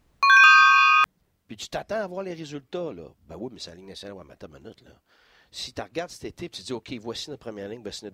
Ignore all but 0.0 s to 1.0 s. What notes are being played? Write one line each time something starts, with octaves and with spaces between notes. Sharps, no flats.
C#6
G6
D#7
D#6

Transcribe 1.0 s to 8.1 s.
puis tu t'attends à voir les résultats, là. Ben oui, mais c'est la ligne nationale, ouais, mais attends une minute, là. Si tu regardes cet été, puis tu dis, OK, voici notre première ligne, voici notre